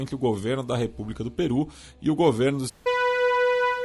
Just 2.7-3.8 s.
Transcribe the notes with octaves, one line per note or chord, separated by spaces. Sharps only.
B4